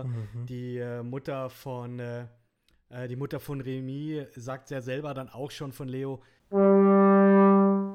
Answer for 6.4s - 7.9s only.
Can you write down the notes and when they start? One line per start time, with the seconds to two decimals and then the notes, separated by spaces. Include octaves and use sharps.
6.54 G3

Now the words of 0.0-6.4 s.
Mhm. Die äh, Mutter von, äh, äh, die Mutter von Remy sagt ja selber dann auch schon von Leo,